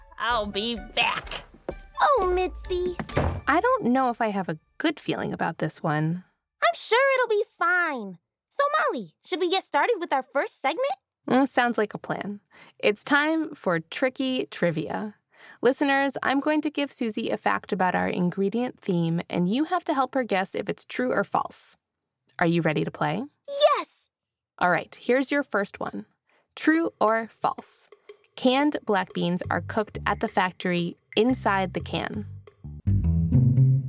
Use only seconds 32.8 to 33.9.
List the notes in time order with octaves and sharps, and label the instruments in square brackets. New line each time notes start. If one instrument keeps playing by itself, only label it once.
[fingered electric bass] G#1 G2
E2
A2 C3 A3 B3
C3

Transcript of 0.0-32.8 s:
I'll be back. Oh, Mitzi. I don't know if I have a good feeling about this one. I'm sure it'll be fine. So, Molly, should we get started with our first segment? Well, sounds like a plan. It's time for Tricky Trivia. Listeners, I'm going to give Susie a fact about our ingredient theme, and you have to help her guess if it's true or false. Are you ready to play? Yes! All right, here's your first one True or false? Canned black beans are cooked at the factory inside the can.